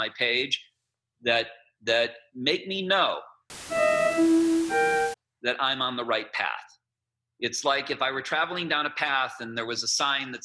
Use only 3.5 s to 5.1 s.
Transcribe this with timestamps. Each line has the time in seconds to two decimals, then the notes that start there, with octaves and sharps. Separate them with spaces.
3.72 D#5 E5
4.14 E4
4.70 A#4 G5